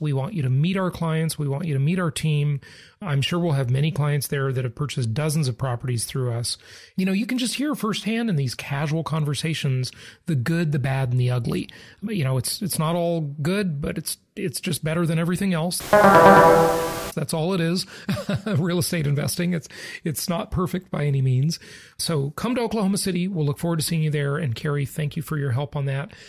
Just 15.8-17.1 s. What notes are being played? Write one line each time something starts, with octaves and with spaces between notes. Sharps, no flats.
G#3
G3
E3
G3
E3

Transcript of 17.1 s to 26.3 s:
That's all it is. Real estate investing. It's, it's not perfect by any means. So come to Oklahoma City. We'll look forward to seeing you there. And Carrie, thank you for your help on that.